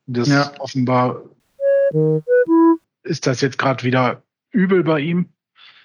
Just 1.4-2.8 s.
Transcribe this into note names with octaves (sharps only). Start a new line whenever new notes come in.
C#5
D#3
B4
E4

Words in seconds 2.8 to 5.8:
ist das jetzt gerade wieder übel bei ihm.